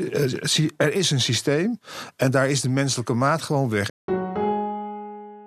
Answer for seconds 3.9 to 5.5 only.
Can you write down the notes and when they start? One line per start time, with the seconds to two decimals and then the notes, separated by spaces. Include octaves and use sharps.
4.08 F#3 F#4
4.35 G#3 G#4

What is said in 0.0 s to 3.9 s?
Eh, er is een systeem en daar is de menselijke maat gewoon weg.